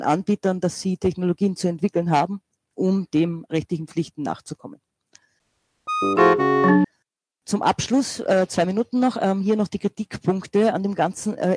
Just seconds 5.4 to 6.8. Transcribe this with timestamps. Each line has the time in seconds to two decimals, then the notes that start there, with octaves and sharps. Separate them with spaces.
5.88 D#6
6.02 G2
6.17 A2 F3 F4 F#4 G#4
6.38 C#3 F#4
6.64 F#3 D4